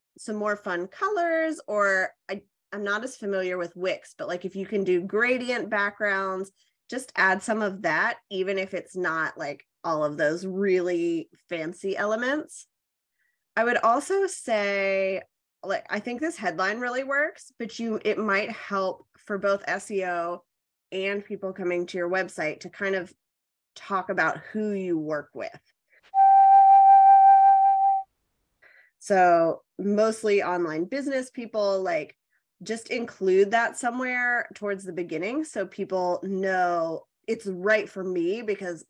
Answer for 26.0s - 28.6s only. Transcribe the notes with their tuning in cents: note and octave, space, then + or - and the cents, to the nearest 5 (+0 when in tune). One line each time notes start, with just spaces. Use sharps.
G5 -5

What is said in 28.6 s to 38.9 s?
so mostly online business people like just include that somewhere towards the beginning so people know it's right for me because